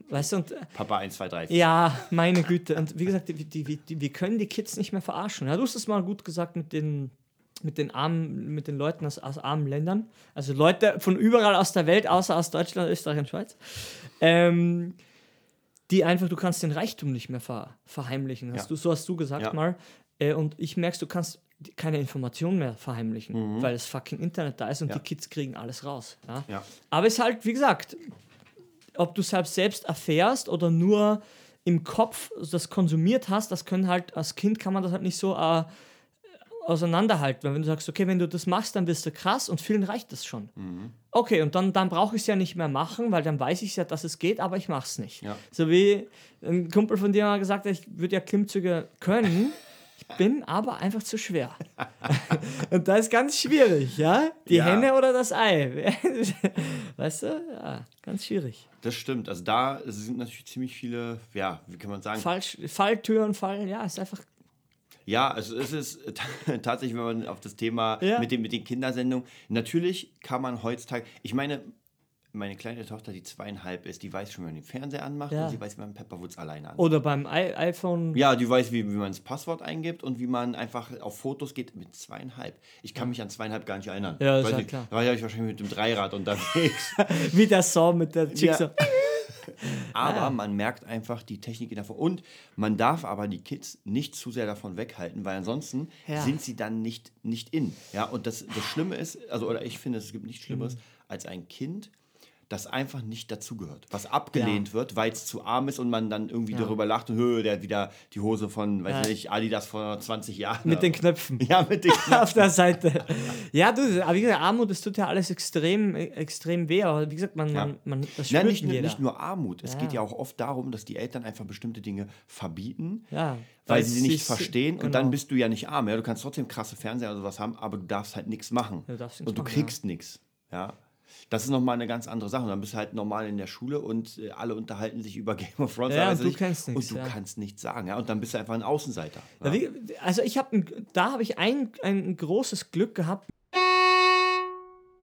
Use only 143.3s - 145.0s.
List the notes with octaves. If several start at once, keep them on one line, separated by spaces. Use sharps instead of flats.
F#4